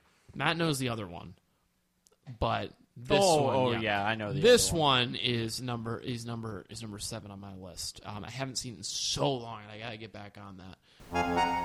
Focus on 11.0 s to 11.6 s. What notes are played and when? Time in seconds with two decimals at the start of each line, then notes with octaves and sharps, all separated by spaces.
11.10 F2 F5 G#5
11.25 F2
11.36 F#5 A#5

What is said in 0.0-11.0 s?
Matt knows the other one, but this oh, one, oh yeah. I know this other one. is number is number is number seven on my list. Um, I haven't seen it in so long, and I gotta get back on that.